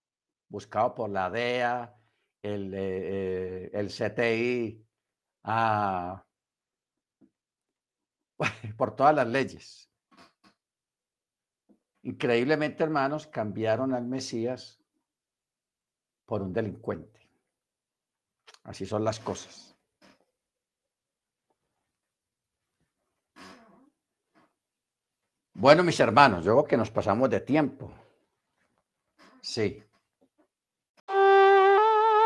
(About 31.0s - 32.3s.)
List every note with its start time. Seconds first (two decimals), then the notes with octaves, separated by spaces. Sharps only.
31.14 G4
31.77 A4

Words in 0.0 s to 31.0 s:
buscado por la DEA, el, eh, eh, CTI, a por todas las leyes. Increíblemente, hermanos, cambiaron al Mesías por un delincuente. Así son las cosas. Bueno, mis hermanos, yo que nos pasamos de tiempo. Sí.